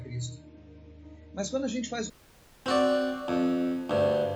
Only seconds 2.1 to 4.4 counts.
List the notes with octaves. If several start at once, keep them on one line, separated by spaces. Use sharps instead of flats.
C4 F#4 D5
F2
D2 G2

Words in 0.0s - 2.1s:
Cristo. Mas quando a gente faz